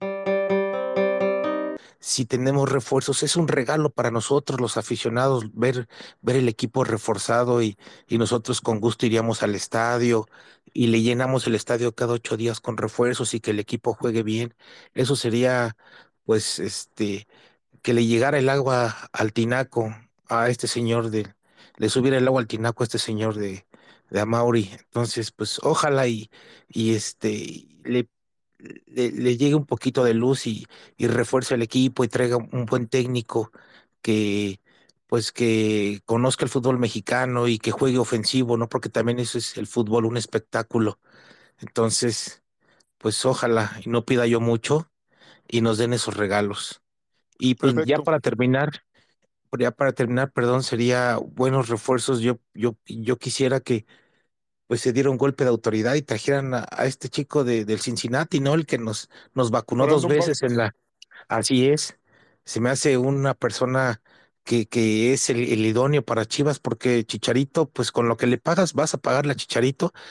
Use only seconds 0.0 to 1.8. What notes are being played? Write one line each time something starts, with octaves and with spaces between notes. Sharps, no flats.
G3
G3
G3
C4
G3
G3
D#4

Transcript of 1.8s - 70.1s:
si tenemos refuerzos, es un regalo para nosotros los aficionados ver, ver el equipo reforzado y, y nosotros con gusto iríamos al estadio y le llenamos el estadio cada ocho días con refuerzos y que el equipo juegue bien. Eso sería pues este, que le llegara el agua al tinaco a este señor de, le subiera el agua al tinaco a este señor de, de Amauri. Entonces, pues ojalá y, y este le, le, le llegue un poquito de luz y, y refuerce el equipo y traiga un buen técnico que pues que conozca el fútbol mexicano y que juegue ofensivo, ¿no? Porque también eso es el fútbol, un espectáculo. Entonces, pues ojalá y no pida yo mucho y nos den esos regalos. Y pues ya para terminar, ya para terminar, perdón, sería buenos refuerzos. Yo, yo, yo quisiera que pues se diera un golpe de autoridad y trajeran a, a este chico de, del Cincinnati, ¿no? El que nos, nos vacunó dos veces en la. Así es. Se me hace una persona que, que es el, el idóneo para Chivas, porque Chicharito, pues con lo que le pagas, vas a pagarle a Chicharito,